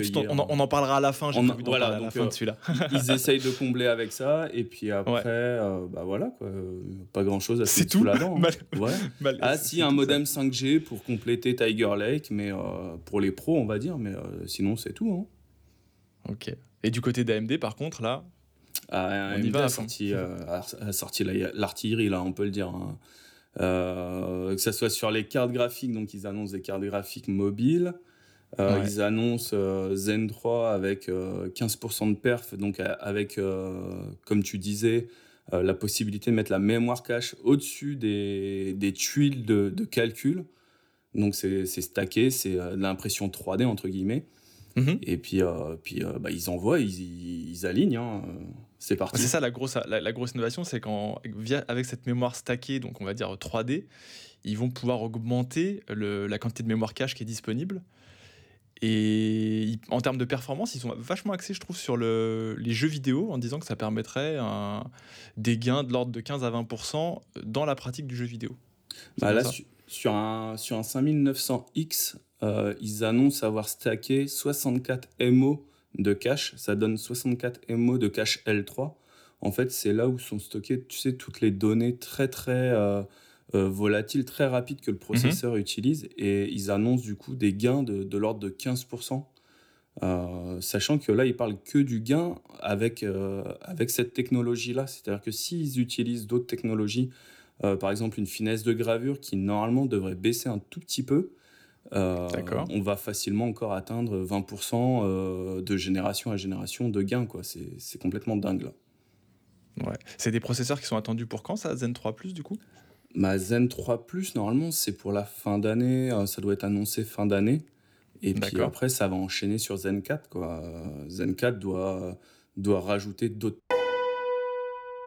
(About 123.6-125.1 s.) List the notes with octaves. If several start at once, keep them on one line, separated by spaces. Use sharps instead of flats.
B4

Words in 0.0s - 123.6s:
suite, accueillir- on, en, on en parlera à la fin, j'ai On en- prévu d'en voilà, parler à la donc, fin euh, de celui-là. Ils essayent de combler avec ça et puis après Ouais. euh, bah voilà quoi, euh, pas grand chose à se C'est tout la dent. hein. Mal- Ouais. mal- Ah si, un modem 5G pour compléter Tiger Lake, mais euh, pour les pros on va dire, mais euh, sinon c'est tout. Hein. ça. Ok. Et du côté d'AMD, par contre, là, Ah, On y AMD va a fond. sorti, euh, l'artillerie, là, on peut le dire. hein. Euh, que ce soit sur les cartes graphiques, donc ils annoncent des cartes graphiques mobiles. Euh, Ouais. Ils annoncent euh, Zen 3 avec euh, 15% de perf, donc avec, euh, comme tu disais, euh, la possibilité de mettre la mémoire cache au-dessus des, des tuiles de, de calcul. Donc c'est stacké, c'est de l'impression 3D entre guillemets. Mhm. Et puis, puis bah, ils envoient, ils, ils, alignent. hein. C'est parti. c'est ça la grosse, la, la grosse innovation, c'est qu'avec avec cette mémoire stackée, donc on va dire 3D, ils vont pouvoir augmenter le- la quantité de mémoire cache qui est disponible. Et ils- en termes de performance, ils sont vachement axés, je trouve, sur le- les jeux vidéo en disant que ça permettrait un- des gains de l'ordre de 15 à 20% dans la pratique du jeu vidéo. Bah là, su- sur un, sur un 5900X, euh, ils annoncent avoir stacké 64 MO de cache. Ça donne 64 MO de cache L3. En fait, c'est là où sont stockées, tu sais, toutes les données très, très euh, volatile très rapide que le processeur utilise et ils annoncent du coup des gains de, de l'ordre de 15%. sachant que là, ils parlent que du gain avec, avec cette technologie-là. C'est-à-dire que s'ils utilisent d'autres technologies, par exemple une finesse de gravure qui normalement devrait baisser un tout petit peu, euh, on va facilement encore atteindre 20% euh, de génération à génération de gains. Quoi. C'est, complètement dingue là. Ouais. C'est des processeurs qui sont attendus pour quand ça, Zen 3 Plus du coup? Ma Zen 3 Plus, normalement, c'est pour la fin d'année. Euh, ça doit être annoncé fin d'année. Et puis après, ça va enchaîner sur Zen 4. Quoi. Zen 4 doit, doit rajouter d'autres